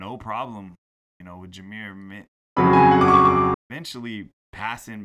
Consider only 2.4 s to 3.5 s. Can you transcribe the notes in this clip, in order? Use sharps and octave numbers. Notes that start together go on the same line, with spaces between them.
F2 C#3 F#3 B5
G#5
F#5
D6
C#6
D6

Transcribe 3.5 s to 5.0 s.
eventually passing